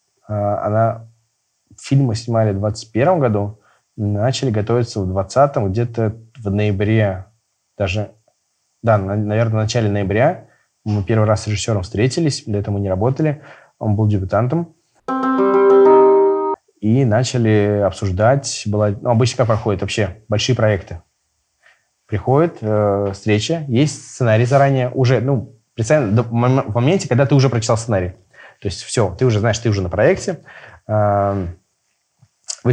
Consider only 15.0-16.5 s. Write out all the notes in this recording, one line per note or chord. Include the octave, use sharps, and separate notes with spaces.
C4
C4
G3
G3
C4
D#4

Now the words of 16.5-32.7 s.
и начали обсуждать, была, ну, обычно как проходит вообще, большие проекты. Приходит э, встреча, есть сценарий заранее, уже, ну, мом- в моменте, когда ты уже прочитал сценарий. То есть все, ты уже знаешь, ты уже на проекте, э, вы